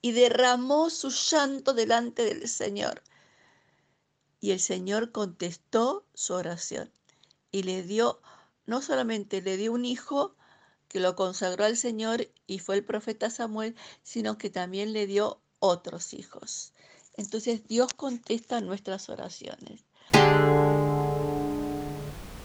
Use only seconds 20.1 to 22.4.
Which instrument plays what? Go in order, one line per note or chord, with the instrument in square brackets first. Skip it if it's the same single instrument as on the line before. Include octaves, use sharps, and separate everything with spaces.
[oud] D3 G#3 G4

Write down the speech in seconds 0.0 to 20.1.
y derramó su llanto delante del Señor. Y el Señor contestó su oración y le dio, no solamente le dio un hijo que lo consagró al Señor y fue el profeta Samuel, sino que también le dio otros hijos. Entonces Dios contesta nuestras oraciones.